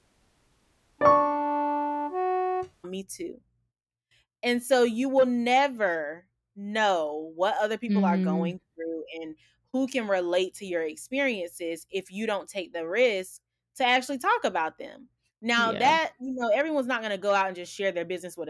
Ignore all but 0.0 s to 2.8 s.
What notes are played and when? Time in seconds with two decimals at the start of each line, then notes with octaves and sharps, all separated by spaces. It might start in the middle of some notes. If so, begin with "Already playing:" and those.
1.01 D4 D5 C#6
2.11 F#4